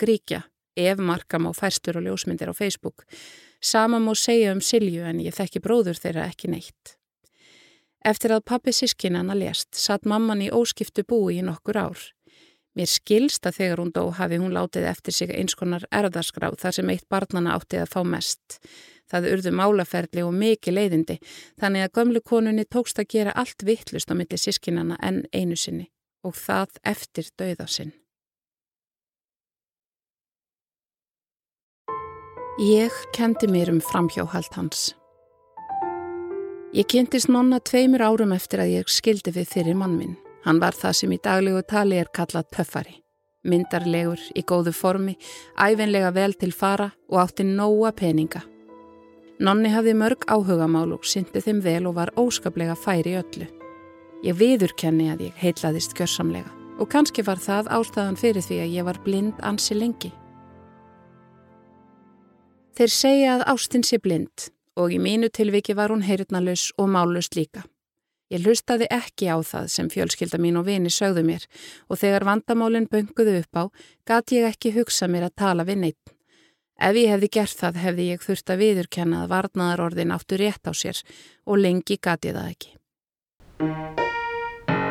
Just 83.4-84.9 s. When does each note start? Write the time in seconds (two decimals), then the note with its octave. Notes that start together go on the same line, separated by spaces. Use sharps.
83.60 D#3
83.98 A#4
84.68 F#1